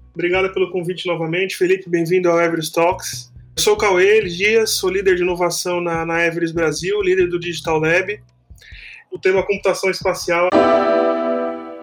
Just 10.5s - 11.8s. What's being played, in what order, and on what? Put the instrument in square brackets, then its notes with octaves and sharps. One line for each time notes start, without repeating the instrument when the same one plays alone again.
[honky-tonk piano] B3 E4 G4 D5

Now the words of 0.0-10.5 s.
Obrigado pelo convite novamente. Felipe, bem-vindo ao Everest Talks. Eu sou o Cauê Dias, sou líder de inovação na, na Everest Brasil, líder do Digital Lab o tema computação espacial,